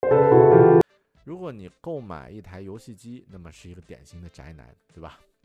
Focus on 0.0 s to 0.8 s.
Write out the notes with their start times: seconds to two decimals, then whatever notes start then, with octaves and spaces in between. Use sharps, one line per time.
0.03 C5
0.11 C#3 A4 B4
0.31 C#3 E4 F#4
0.51 E3 F4 G4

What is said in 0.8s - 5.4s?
如果你购买一台游戏机，那么是一个典型的宅男，对吧？